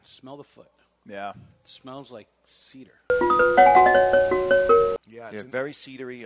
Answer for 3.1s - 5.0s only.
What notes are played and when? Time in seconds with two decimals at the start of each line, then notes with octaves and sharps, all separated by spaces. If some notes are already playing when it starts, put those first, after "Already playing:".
Already playing: B4
3.21 F4
3.30 D#6
3.39 B4
3.57 C#5 F#5
3.66 G#5
3.75 F#4 F#5
3.86 D#5
3.95 C#5
4.13 C#5
4.31 F#4
4.51 C#5
4.69 A#4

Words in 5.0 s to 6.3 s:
Yeah, it's Yeah, very cedary.